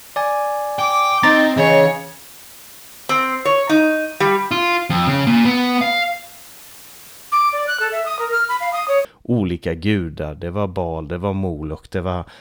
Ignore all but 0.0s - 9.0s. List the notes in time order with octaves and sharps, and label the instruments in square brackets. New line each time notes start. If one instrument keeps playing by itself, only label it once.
[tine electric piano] D5 G#5
[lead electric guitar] G5 [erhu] D6
[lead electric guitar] C4 [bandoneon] D#4 [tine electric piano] A#5 A6
[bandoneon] C#3 [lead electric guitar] E3 [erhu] C#5 [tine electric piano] D#5
[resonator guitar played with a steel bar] C4
C#5
D#4
G3
[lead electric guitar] F4
F2
C#3
A#2
B3
F5
[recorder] D6
D5
F#6
A4
E5
D#6
A#4
F6
B5
F5
D#6
C#5